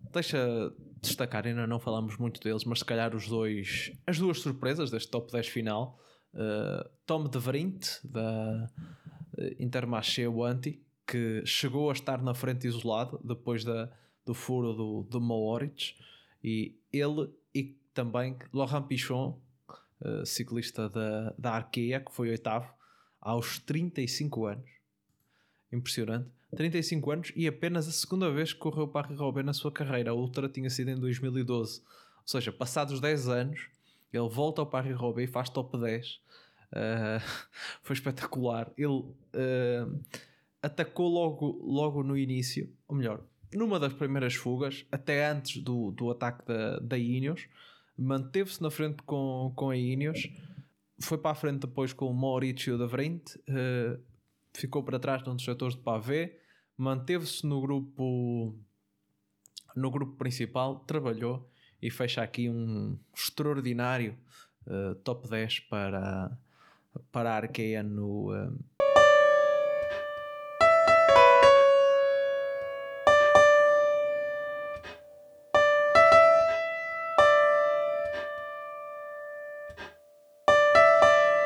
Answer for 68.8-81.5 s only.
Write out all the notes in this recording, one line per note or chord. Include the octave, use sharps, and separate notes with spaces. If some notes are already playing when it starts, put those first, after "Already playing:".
Already playing: C#5 D5
D5
E5
E5
C#5
B4
C#5
D5
D5
D5
E5
E5
D5
D5
E5
D5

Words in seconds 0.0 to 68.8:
Deixa destacar, ainda não falamos muito deles, mas se calhar os dois, as duas surpresas deste top 10 final. Uh, Tom de Vrint, da Intermarché Wanty, que chegou a estar na frente isolado depois da, do furo do, do Moritz e ele e também Laurent Pichon, uh, ciclista da, da Arkea, que foi oitavo, aos 35 anos. Impressionante. 35 anos e apenas a segunda vez que correu para Roubaix na sua carreira. A outra tinha sido em 2012. Ou seja, passados 10 anos, ele volta ao Paris-Roubaix e faz top 10. Uh, eh, foi espetacular. Ele uh, atacou logo, logo no início, ou melhor, numa das primeiras fugas, até antes do, do ataque da, da Ineos, manteve-se na frente com, com a Ineos, foi para a frente depois com o Mauricio da Vrint, uh, ficou para trás num dos setores de pavé, manteve-se no grupo no grupo principal, trabalhou e fecha aqui um extraordinário uh, top 10 para, para a Arkea no, uh,